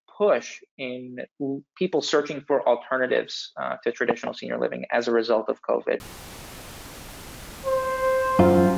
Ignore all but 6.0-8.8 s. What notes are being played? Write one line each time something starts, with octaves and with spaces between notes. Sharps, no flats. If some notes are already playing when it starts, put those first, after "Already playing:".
C5
F#2 F4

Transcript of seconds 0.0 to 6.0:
push in people searching for alternatives uh, to traditional senior living as a result of COVID.